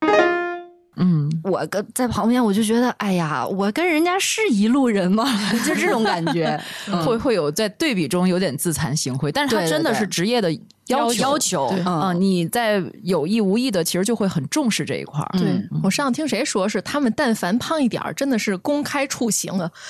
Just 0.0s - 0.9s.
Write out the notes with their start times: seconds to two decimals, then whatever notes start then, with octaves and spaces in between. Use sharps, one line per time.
0.02 D#4
0.08 G#4
0.13 D#5
0.19 F4